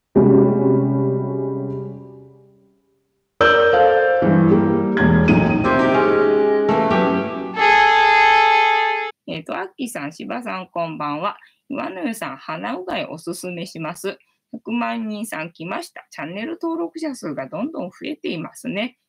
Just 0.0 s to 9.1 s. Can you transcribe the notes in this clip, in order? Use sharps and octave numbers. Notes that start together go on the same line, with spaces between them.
C3 G3 G#3 C#4 F#4
A#4 D5 E6 G6
A4 C5 F5
G2 E3
G3 A#3
E1 G#6
B1 F#2 A2 D#4 D#7
C3 A#3 E4 F4
D#4 G4
G#3 C#4
E3 A3 A#3
F#3 B3 C#4 G4
G#4 A4